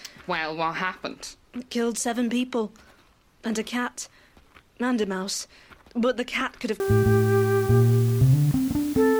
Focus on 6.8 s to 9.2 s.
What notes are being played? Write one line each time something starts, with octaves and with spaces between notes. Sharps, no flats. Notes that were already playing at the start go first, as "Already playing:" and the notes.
Already playing: G4
A2
A2
A#2
C3
D3
C4
C4
D4
C4 A4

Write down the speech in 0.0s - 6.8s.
Well, what happened? It killed seven people, and a cat, and a mouse. But the cat could have